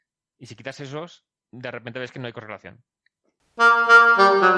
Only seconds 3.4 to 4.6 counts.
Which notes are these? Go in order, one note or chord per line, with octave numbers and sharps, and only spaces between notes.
A#3
A#3
G3
F#3